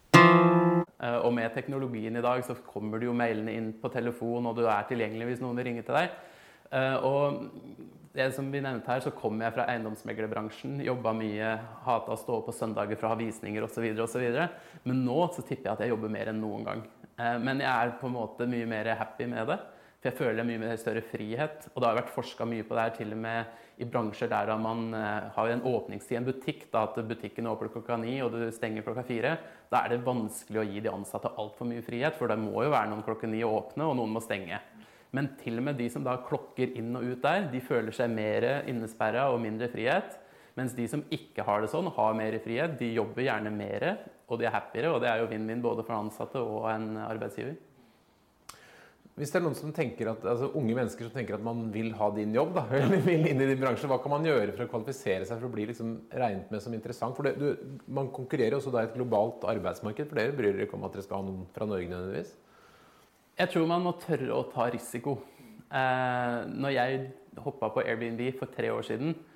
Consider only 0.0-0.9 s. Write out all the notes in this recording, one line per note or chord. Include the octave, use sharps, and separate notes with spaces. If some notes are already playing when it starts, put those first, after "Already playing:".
E3 F3